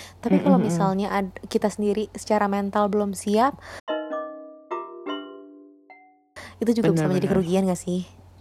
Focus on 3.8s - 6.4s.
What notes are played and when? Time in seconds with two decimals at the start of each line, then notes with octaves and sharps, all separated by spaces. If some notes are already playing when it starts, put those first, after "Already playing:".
3.88 D#4 A#4 B4 D#5 E5 C6
4.10 C#4 D#5 D6
4.71 F4 G4 A#4 E5 A#5 D6
5.06 D4 G4 G#4 B4 E5 C6
5.90 F#5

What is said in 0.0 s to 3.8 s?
tapi kalau misalnya ad- kita sendiri secara mental belum siap